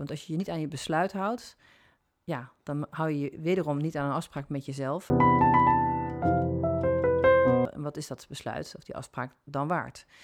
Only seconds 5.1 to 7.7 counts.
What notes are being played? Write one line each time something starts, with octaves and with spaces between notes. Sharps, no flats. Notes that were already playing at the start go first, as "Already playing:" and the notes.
Already playing: E2 C3 E3 B3 D4
B5
A5
B5
A5
F2 C3 E3 F5
E5
C5
B4
C5
B2 B3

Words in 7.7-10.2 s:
En wat is dat besluit of die afspraak dan waard?